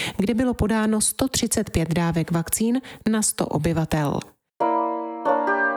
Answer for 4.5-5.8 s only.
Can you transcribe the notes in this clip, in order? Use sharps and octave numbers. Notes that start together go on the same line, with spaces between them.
A#3 E4 D5
A#3 D4 C#5
G4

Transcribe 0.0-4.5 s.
kde bylo podáno 135 dávek vakcín na 100 obyvatel.